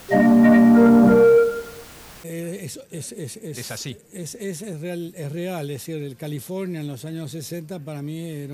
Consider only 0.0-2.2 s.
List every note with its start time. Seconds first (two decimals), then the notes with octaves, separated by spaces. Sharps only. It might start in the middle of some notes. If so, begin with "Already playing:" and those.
0.11 C3 G3 A#3 D4 D#5
0.43 D#5
0.76 A#4
1.08 A#4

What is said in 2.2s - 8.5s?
Eh, es, es, así. Es, real, es real, es decir, el California en los años 60 para mí era